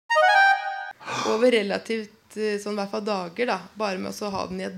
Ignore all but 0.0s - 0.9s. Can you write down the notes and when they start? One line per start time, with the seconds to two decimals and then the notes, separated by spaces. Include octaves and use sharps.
0.10 A#5
0.16 D#5
0.22 F#5
0.28 G#5
0.34 G5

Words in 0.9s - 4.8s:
over relativt uh, sånn hvert fall dager, da bare med å ha den i et